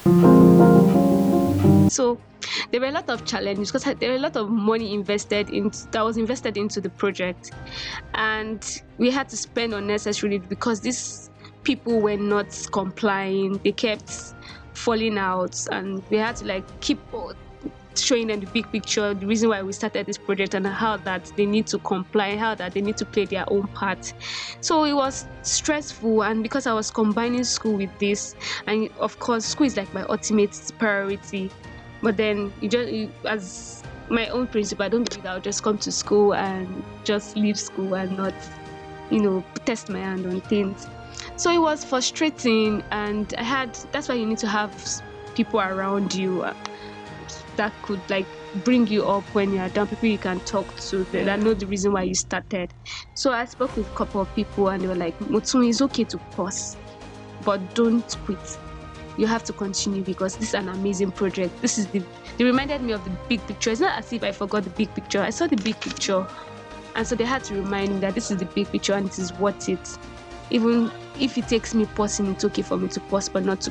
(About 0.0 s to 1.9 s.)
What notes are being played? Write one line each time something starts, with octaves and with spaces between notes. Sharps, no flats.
F3
G#3 C4 F4 A#4
F3
G#3 C4 F4 A#4
G3
C#4 F4
G3
C#4 F4
G2
D#3 G3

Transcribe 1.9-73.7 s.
So there were a lot of challenges because there were a lot of money invested in that was invested into the project, and we had to spend unnecessarily because these people were not complying. They kept falling out, and we had to like keep showing them the big picture, the reason why we started this project, and how that they need to comply, how that they need to play their own part. So it was stressful, and because I was combining school with this, and of course, school is like my ultimate priority. But then you just you, as my own principle, I don't believe I'll just come to school and just leave school and not, you know, test my hand on things. So it was frustrating, and I had. That's why you need to have people around you that could like bring you up when you are down. People you can talk to that that know the reason why you started. So I spoke with a couple of people, and they were like, "Motun, it's okay to pause, but don't quit." you have to continue because this is an amazing project. This is the they reminded me of the big picture. It's not as if I forgot the big picture. I saw the big picture. And so they had to remind me that this is the big picture and it is worth it. Even if it takes me pausing, it's okay for me to pause but not to